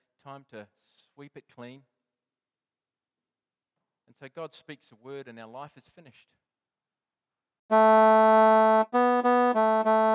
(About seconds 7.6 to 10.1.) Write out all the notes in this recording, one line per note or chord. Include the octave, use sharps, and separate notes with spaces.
A3
B3
B3
A3
A3